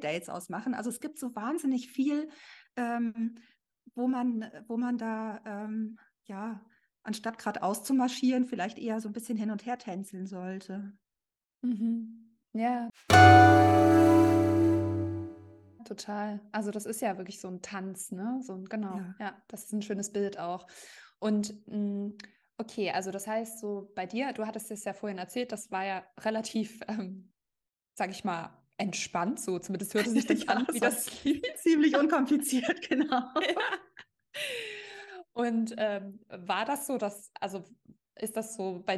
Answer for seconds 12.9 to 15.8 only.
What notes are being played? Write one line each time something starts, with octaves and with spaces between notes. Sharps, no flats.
G2 D4 E4 G#4 D5 F#5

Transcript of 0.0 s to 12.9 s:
Dates ausmachen. Also es gibt so wahnsinnig viel, ähm, wo man, wo man da, ähm, ja, anstatt gerade auszumarschieren, vielleicht eher so ein bisschen hin und her tänzeln sollte. Mhm. Ja,